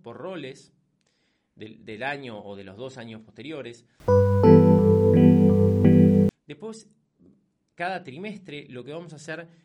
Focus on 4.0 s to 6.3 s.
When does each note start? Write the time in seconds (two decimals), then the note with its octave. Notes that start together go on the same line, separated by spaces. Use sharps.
4.08 G2 B4
4.43 E3 G3 B3 A4
4.79 G2
5.14 E3 G3 B3
5.50 G2
5.85 E3 G3 B3